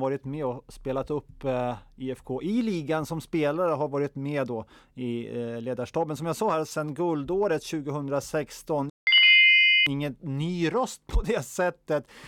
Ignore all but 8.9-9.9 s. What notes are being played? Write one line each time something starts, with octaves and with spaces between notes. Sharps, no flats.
C7
F#7
C7
D#7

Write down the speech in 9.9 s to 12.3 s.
ingen ny röst på det sättet.